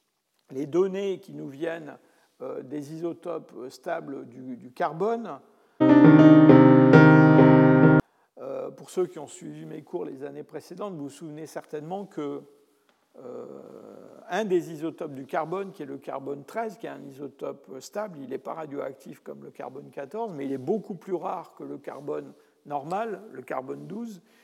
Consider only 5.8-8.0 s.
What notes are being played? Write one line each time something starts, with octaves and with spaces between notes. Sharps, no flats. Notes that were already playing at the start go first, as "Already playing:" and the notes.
Already playing: C3 D#4
D4
D#3
D#4
C3
D#3
C3
D#3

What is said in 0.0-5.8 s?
les données qui nous viennent euh, des isotopes stables du, du carbone,